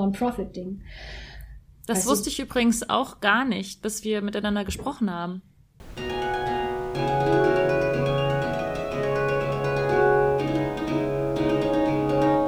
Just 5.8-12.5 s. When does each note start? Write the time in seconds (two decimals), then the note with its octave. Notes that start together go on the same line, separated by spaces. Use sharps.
5.97 B2 A#3 A#5
6.10 G#5
6.22 F#5
6.34 G#5
6.46 B2 A#3 A#5
6.95 C#3 E3 B3 G#5
7.08 F#5
7.20 G#4
7.26 E4
7.32 F#4
7.44 C#3 E3 B3 A#4
7.56 C#5
7.69 B4
7.81 B4
7.93 C#3 E3 B3 C#5
8.06 G#5
8.18 A#5
8.30 F#5
8.42 C#3 E3 B3 E5
8.53 E5
8.59 D#5
8.75 E5
8.91 C#3 G#3 B3 D#5
9.03 C#5
9.16 B4
9.28 C#5
9.40 C#3 G#3 B3 E5
9.52 C#5
9.64 B4
9.76 G#4
9.89 C#3 G#3 B3 F#4
10.38 C#3 G#3 B3 D#4
10.47 E4
10.55 D#4
10.77 D#4
10.87 C#3 G#3 B3 E4
11.36 C#3 G#3 B3 D#4
11.49 D#4
11.61 C#4
11.73 D#4
11.86 C#3 G#3 B3
12.09 C#4
12.22 D#4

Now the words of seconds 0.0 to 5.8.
Non-Profit-Ding. Das Also- wusste ich übrigens auch gar nicht, bis wir miteinander gesprochen haben.